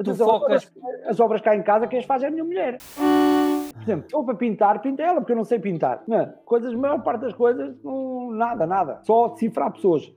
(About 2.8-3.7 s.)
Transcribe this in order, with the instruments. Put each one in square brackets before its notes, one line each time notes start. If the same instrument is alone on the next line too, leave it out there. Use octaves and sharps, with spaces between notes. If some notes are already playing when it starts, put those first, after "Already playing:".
[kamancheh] D4 F#4